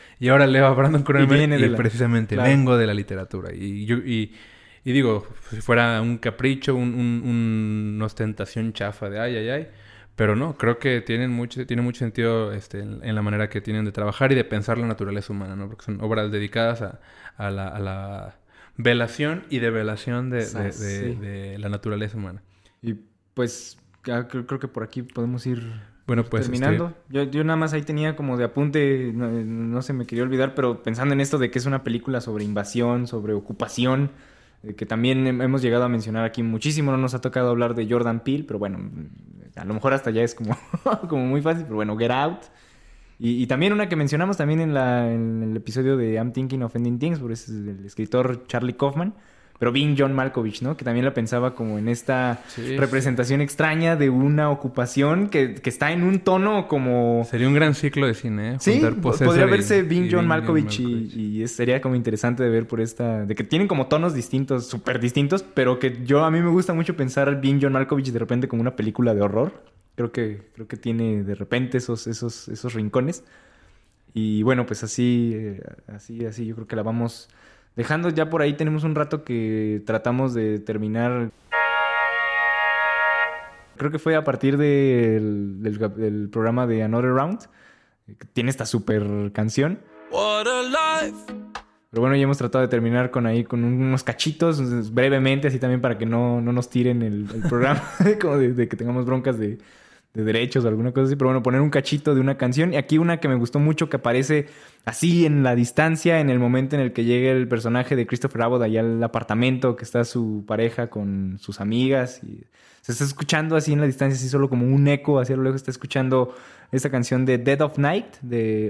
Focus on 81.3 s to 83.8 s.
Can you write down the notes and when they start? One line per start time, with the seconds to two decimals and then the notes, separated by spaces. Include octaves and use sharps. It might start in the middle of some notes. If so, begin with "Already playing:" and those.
81.52 A#4 C#5 D#5 F5 G#5 A#5